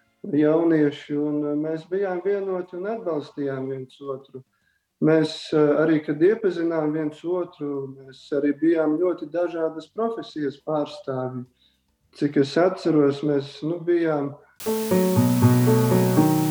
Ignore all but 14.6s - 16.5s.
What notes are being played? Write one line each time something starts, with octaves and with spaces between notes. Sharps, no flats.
A3
F#3
B2
B2
A3
F#3
D#3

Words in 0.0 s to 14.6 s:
jaunieši, un eh, mēs bijām vienoti un atbalstījām viens otru. Mēs eh, arī, kad iepazinām viens otru, mēs arī bijām ļoti dažādas profesijas pārstāvji. Cik es atceros, mēs nu, bijām